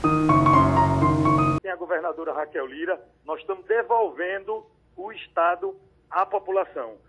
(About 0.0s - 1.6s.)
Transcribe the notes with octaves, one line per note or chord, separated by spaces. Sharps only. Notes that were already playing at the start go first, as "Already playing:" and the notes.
D#3 D#6
F#1 C#6
C#6
F#2 C6
F#1 A#5
D#3 C6
F#1 C#6
D#6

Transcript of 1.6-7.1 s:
tem a governadora Raquel Lira, nós estamos devolvendo o Estado à população.